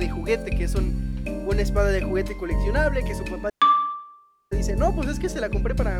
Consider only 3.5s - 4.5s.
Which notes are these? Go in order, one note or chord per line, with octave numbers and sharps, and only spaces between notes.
D6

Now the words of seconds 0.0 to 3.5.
de juguete, que son una espada de juguete coleccionable, que su papá